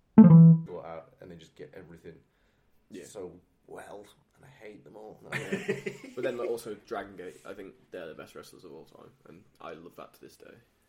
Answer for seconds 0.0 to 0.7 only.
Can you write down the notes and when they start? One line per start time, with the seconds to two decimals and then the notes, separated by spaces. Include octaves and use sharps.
0.18 A3
0.24 F3
0.30 E3